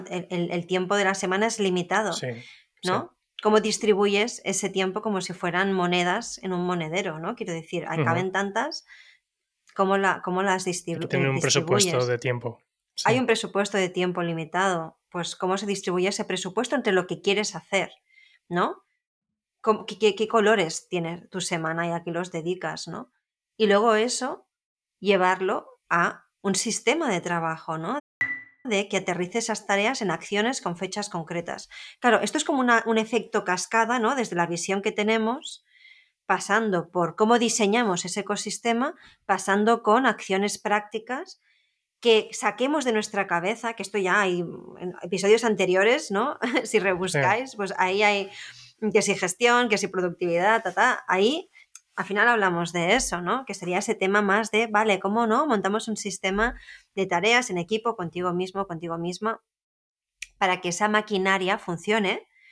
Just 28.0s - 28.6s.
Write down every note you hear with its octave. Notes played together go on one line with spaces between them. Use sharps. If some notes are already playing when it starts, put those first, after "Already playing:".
B6